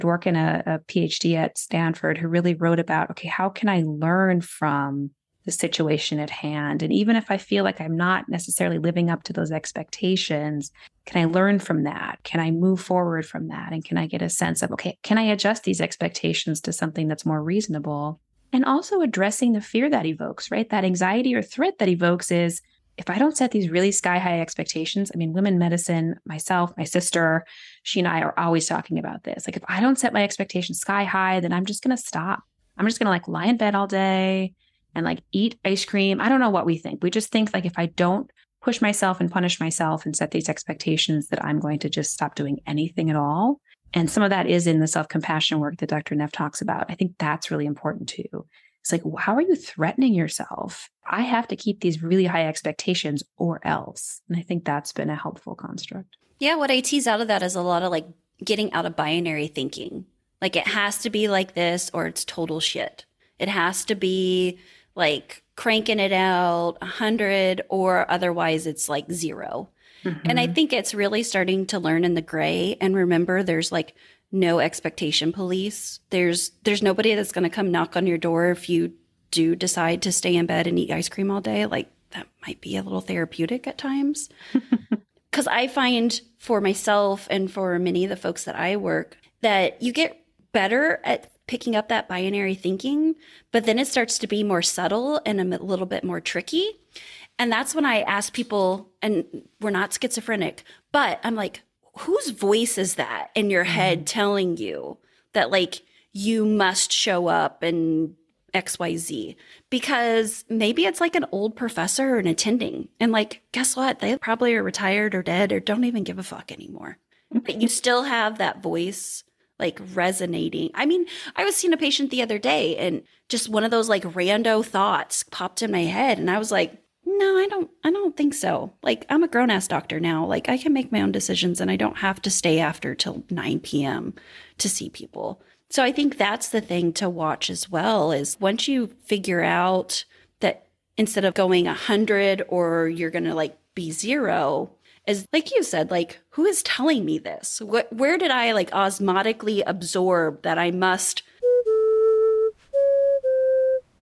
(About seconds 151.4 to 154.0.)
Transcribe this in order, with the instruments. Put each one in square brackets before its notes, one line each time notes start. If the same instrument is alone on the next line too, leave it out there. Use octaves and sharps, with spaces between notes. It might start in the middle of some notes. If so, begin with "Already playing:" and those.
[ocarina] B4
A4
C#5
C5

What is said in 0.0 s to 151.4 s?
Dworkin, a, a PhD at Stanford, who really wrote about, okay, how can I learn from the situation at hand? And even if I feel like I'm not necessarily living up to those expectations, can I learn from that? Can I move forward from that? And can I get a sense of, okay, can I adjust these expectations to something that's more reasonable? And also addressing the fear that evokes, right? That anxiety or threat that evokes is if I don't set these really sky high expectations, I mean, women medicine, myself, my sister, she and I are always talking about this. Like, if I don't set my expectations sky high, then I'm just going to stop. I'm just going to like lie in bed all day and like eat ice cream. I don't know what we think. We just think like if I don't push myself and punish myself and set these expectations that I'm going to just stop doing anything at all. And some of that is in the self compassion work that Dr. Neff talks about. I think that's really important too. It's like, how are you threatening yourself? I have to keep these really high expectations or else. And I think that's been a helpful construct. Yeah. What I tease out of that is a lot of like getting out of binary thinking. Like it has to be like this or it's total shit. It has to be like cranking it out 100 or otherwise it's like 0 mm-hmm. And I think it's really starting to learn in the gray and remember there's like no expectation police. There's there's nobody that's going to come knock on your door if you do decide to stay in bed and eat ice cream all day. Like that might be a little therapeutic at times. Cuz I find for myself and for many of the folks that I work that you get better at picking up that binary thinking, but then it starts to be more subtle and a little bit more tricky. And that's when I ask people, and we're not schizophrenic, but I'm like, whose voice is that in your head mm-hmm. telling you? that like you must show up and XYZ because maybe it's like an old professor and attending. And like, guess what? They probably are retired or dead or don't even give a fuck anymore. but you still have that voice like resonating. I mean, I was seeing a patient the other day and just one of those like rando thoughts popped in my head. And I was like, no, I don't, I don't think so. Like, I'm a grown ass doctor now. Like, I can make my own decisions and I don't have to stay after till 9 p.m. to see people. So I think that's the thing to watch as well is once you figure out that instead of going a hundred or you're going to like be zero, is like you said, like, who is telling me this? What, where did I like osmotically absorb that I must